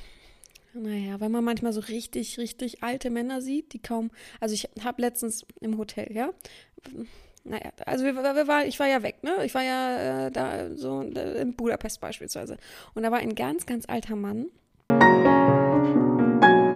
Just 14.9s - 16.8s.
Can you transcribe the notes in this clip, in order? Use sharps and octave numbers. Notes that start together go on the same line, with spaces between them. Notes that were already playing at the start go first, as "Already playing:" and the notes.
Already playing: C#3 A#3 C#4
F#3 A#5 A#6
C#4
C#3
D4
B2
A#3
F#3 G#5 G#6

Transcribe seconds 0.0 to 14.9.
naja, wenn man manchmal so richtig, richtig alte Männer sieht, die kaum, also ich habe letztens im Hotel, ja, naja, also wir, wir war, ich war ja weg, ne? Ich war ja äh, da so in Budapest beispielsweise. Und da war ein ganz, ganz alter Mann,